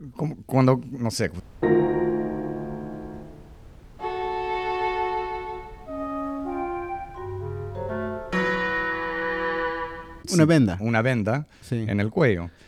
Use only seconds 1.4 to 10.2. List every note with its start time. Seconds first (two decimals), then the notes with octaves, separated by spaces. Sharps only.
1.62 D2 D#3 F4 A#4 A#6
4.00 F#4 A4
5.87 C#4 D#5
6.45 F4 G5
7.14 G2 F#4 C6
7.40 C#3
7.75 F#3 G4 A4 C5
7.89 A3 F#4 F6
8.32 E3 F#3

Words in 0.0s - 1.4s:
como- Cuando, no sé.